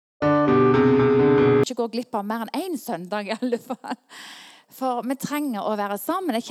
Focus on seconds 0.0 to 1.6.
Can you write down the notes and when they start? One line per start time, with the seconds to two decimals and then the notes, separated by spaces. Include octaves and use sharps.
0.22 D3 D5
0.47 B2 G4
0.74 C3 G#4
0.99 C3
1.19 D3
1.38 B2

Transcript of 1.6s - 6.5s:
ikke går glipp av mer enn én søndag. i alle fall. For vi trenger å være sammen. Jeg